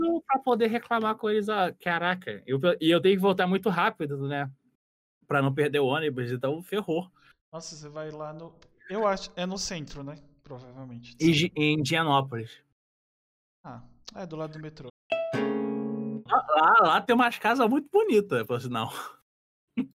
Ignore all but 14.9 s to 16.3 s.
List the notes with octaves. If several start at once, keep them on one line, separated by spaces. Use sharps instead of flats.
E5
C#3 G3 A3 A#3 C4 C#4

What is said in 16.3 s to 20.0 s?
Lá, lá, lá tem umas casas muito bonitas, por sinal.